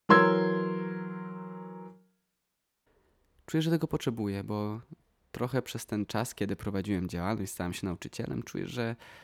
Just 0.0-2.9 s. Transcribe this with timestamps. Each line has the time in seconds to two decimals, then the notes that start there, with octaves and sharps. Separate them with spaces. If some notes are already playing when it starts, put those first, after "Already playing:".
0.09 E3 F#3 A#4 C6 E6 G#6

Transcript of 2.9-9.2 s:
Czuję, że tego potrzebuję, bo trochę przez ten czas, kiedy prowadziłem działalność, stałem się nauczycielem, czuję, że